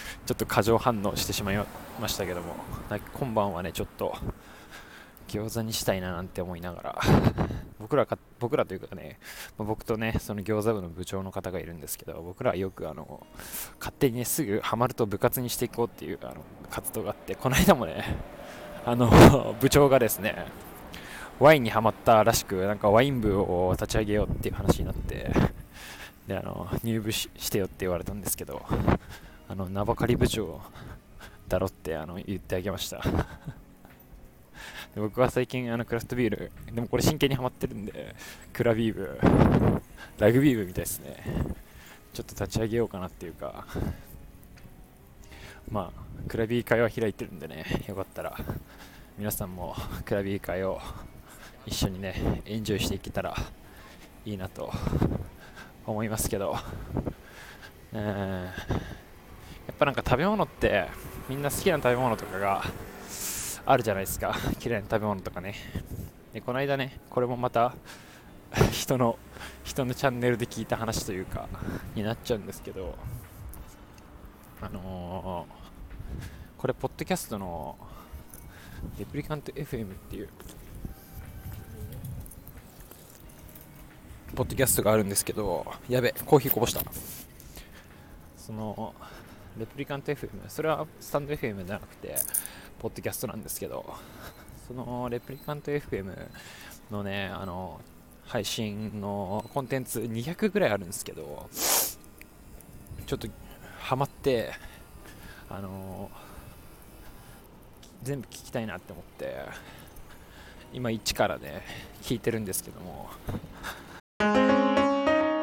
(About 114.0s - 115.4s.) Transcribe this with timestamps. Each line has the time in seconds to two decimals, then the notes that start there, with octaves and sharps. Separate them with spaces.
114.20 G#3
114.35 C4
114.49 C#4
114.77 C#4
115.07 D#4
115.21 D#4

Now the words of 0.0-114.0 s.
ちょっと過剰反応してしまいましたけども今晩はねちょっと餃子にしたいななんて思いながら僕らか僕らというかね、ま、僕とねその餃子部の部長の方がいるんですけど僕らはよくあの勝手にねすぐハマると部活にしていこうっていうあの活動があってこの間もねあの部長がですねワインにはまったらしくなんかワイン部を立ち上げようっていう話になってであの入部してよって言われたんですけどあの名ばかり部長だろってあの言ってあげました。で僕は最近あのクラフトビールでもこれ真剣にハマってるんでクラビー部ラグビー部みたいですね。ちょっと立ち上げようかなっていうかまあクラビー会は開いてるんでねよかったら皆さんもクラビー会を一緒にねエンジョイしていけたらいいなと思いますけど。う んやっぱなんか食べ物ってみんな好きな食べ物とかがあるじゃないですか。嫌いな食べ物とかね。でこの間ねこれもまた人の人のチャンネルで聞いた話というかになっちゃうんですけど。あのー、これポッドキャストの レプリカント FM っていう ポッドキャストがあるんですけどやべコーヒーこぼした。その レプリカント FM それはスタンド FM じゃなくて ポッドキャストなんですけど そのレプリカント FM のねあの 配信のコンテンツ200ぐらいあるんですけど ちょっとハマってあの全部聞きたいなって思って 今1からね 聞いてるんですけども。